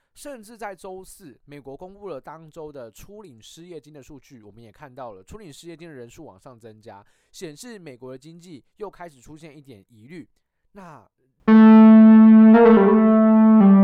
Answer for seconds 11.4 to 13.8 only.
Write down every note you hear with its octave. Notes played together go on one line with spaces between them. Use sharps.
A3
A#3
A3
G3
A3
G3